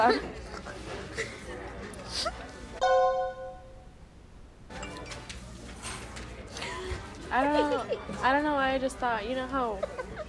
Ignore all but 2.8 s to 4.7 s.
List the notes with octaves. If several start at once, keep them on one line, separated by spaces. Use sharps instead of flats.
C5 F#5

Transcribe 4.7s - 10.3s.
I don't know. I don't know why I just thought, you know how,